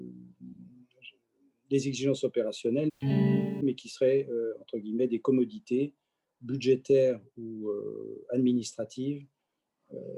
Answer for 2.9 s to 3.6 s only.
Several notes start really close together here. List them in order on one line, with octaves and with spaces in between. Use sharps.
C#3 A3 G3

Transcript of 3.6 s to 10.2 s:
mais qui seraient, entre guillemets, des commodités budgétaires ou administratives